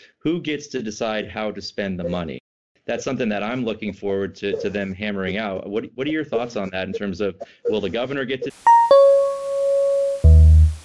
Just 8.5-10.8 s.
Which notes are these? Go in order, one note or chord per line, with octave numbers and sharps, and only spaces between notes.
A#5
C#5
D#2